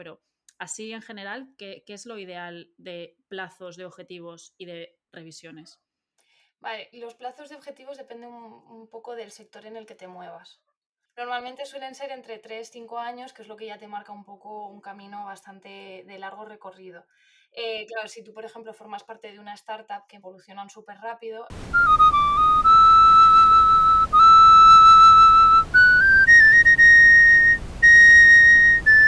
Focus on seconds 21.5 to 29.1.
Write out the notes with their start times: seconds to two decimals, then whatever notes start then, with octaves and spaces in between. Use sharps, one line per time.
21.74 F6
21.87 D#6
21.99 D#6
22.12 D6
22.37 D#6
22.64 E6
24.13 D#6
24.19 E6
25.74 F#6
26.01 G6
26.27 A#6
26.40 A6
26.53 A#6
26.65 A#6
26.78 A#6
27.83 A#6
28.86 A6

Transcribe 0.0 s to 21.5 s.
Pero así en general, ¿qué, es lo ideal de plazos, de objetivos y de revisiones? Vale, los plazos de objetivos dependen un, poco del sector en el que te muevas. Normalmente suelen ser entre 3 5 años, que es lo que ya te marca un poco un camino bastante de largo recorrido. Eh, claro, si tú, por ejemplo, formas parte de una startup que evolucionan súper rápido,